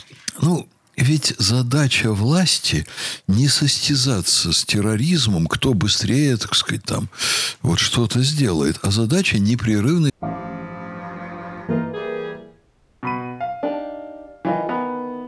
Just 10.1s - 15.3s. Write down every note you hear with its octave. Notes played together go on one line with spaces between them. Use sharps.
A1 G2 F3 F5 D6
E3 A#3 D#4 F4
G3 G#4
B2 B5 D#7
F5
D4 D#4 G4
D#3 E3 F4 D#5
D#3 E3 B3 A#5